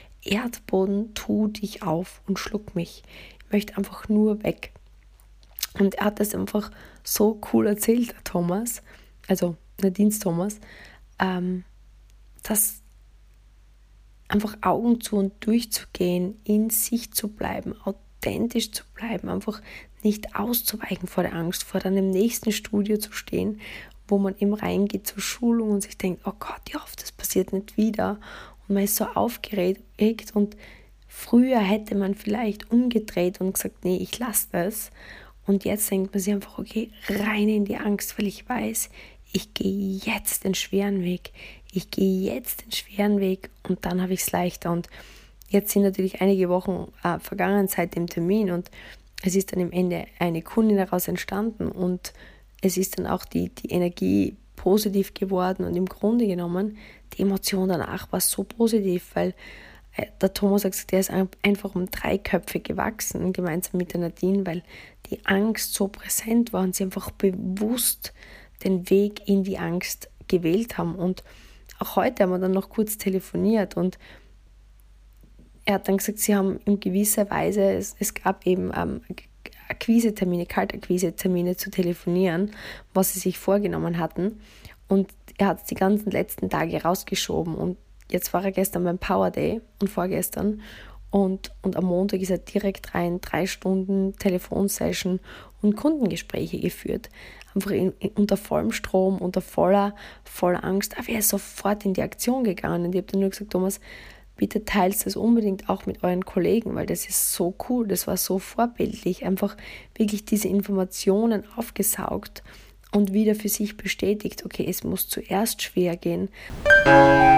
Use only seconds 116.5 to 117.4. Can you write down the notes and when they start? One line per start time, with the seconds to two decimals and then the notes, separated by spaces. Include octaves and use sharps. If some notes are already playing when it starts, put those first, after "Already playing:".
116.66 D5 G6
116.86 C#3 E4 C#5 G#5
117.19 G5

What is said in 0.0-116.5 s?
Erdboden, tu dich auf und schluck mich. Ich möchte einfach nur weg. Und er hat das einfach so cool erzählt, der Thomas, also Nadines Thomas, ähm, dass einfach Augen zu und durchzugehen, in sich zu bleiben, authentisch zu bleiben, einfach nicht auszuweichen vor der Angst, vor dann im nächsten Studio zu stehen, wo man eben reingeht zur Schulung und sich denkt, oh Gott, ich hoffe, das passiert nicht wieder. Und man ist so aufgeregt und früher hätte man vielleicht umgedreht und gesagt, nee, ich lasse das. Und jetzt denkt man sich einfach, okay, rein in die Angst, weil ich weiß, ich gehe jetzt den schweren Weg. Ich gehe jetzt den schweren Weg und dann habe ich es leichter. Und jetzt sind natürlich einige Wochen äh, vergangen seit dem Termin und es ist dann im Ende eine Kundin daraus entstanden und es ist dann auch die, die Energie positiv geworden und im Grunde genommen die Emotion danach war so positiv, weil äh, der Thomas hat gesagt, der ist einfach um drei Köpfe gewachsen, gemeinsam mit der Nadine, weil die Angst so präsent war und sie einfach bewusst den Weg in die Angst gewählt haben. Und auch heute haben wir dann noch kurz telefoniert und er hat dann gesagt, sie haben in gewisser Weise, es, es gab eben ähm, Akquisetermine, Kaltakquisetermine zu telefonieren, was sie sich vorgenommen hatten. Und er hat es die ganzen letzten Tage rausgeschoben und jetzt war er gestern beim Power Day und vorgestern und, und am Montag ist er direkt rein, drei Stunden Telefonsession und Kundengespräche geführt. Einfach in, in, unter vollem Strom, unter voller, voller Angst. Aber er ist sofort in die Aktion gegangen. Und ich habe dann nur gesagt, Thomas, bitte teilt das unbedingt auch mit euren Kollegen, weil das ist so cool, das war so vorbildlich. Einfach wirklich diese Informationen aufgesaugt und wieder für sich bestätigt, okay, es muss zuerst schwer gehen,